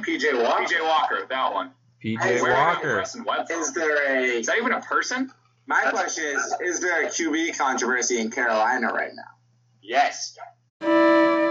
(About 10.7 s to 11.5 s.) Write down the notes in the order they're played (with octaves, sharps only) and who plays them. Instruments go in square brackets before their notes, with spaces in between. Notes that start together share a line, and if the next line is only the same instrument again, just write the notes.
[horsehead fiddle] E4 D5